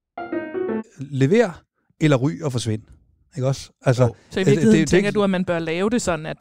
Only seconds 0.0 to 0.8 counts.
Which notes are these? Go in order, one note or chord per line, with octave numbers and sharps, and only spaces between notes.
F5
D#4
F#4
A3